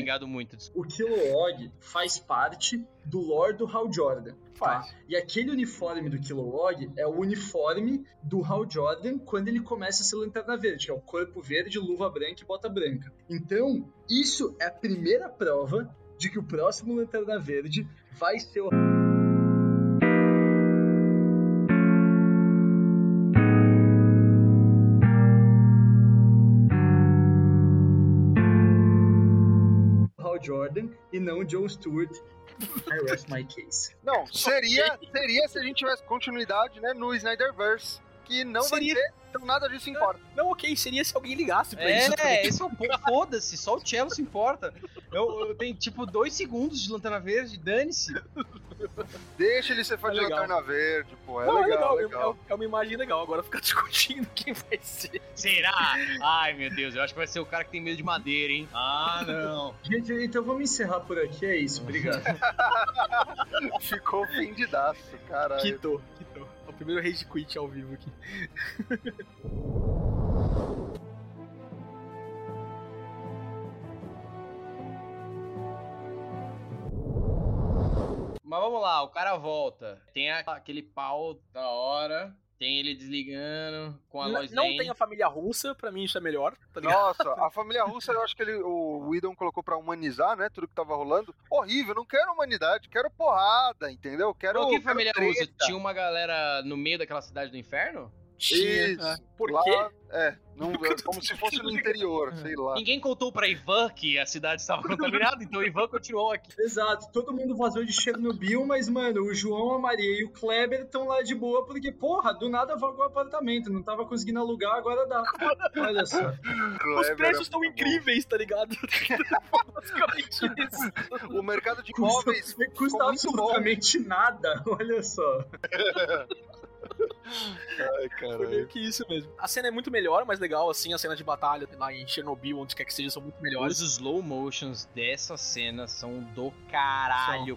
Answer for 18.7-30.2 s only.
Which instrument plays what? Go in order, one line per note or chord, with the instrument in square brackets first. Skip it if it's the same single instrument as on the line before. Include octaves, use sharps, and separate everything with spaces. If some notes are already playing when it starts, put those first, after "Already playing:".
Already playing: [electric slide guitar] A#2 F3 G#3 C4
F3 A#3 D#4 G4 B4
F3 A3 C#4
A2 F#3 B3 D#4 G#4
A#2 G3 A#3
G2 D3 F#3
G#2 F3 A3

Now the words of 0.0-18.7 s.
xingado muito. desculpa. O Kilowog faz parte do lore do Hal Jordan. Faz. Tá? E aquele uniforme do Kilowog é o uniforme do Hal Jordan quando ele começa a ser Lanterna Verde, que é o corpo verde, luva branca e bota branca. Então, isso é a primeira prova de que o próximo Lanterna Verde vai ser o